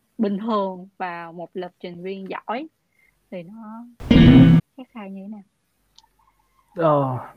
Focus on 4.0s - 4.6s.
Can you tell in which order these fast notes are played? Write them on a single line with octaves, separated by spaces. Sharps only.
A#3 E3 B3 C3